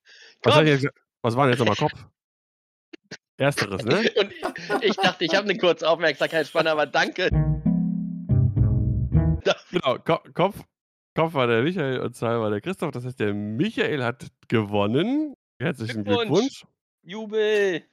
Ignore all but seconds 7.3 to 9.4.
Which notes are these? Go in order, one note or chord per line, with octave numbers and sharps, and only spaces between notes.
A#1 D3 D#3
F3 G#3 B3
E1 G2 C3 G#3
D1 B1 G#2 C3
A1 D#2 D#3 E3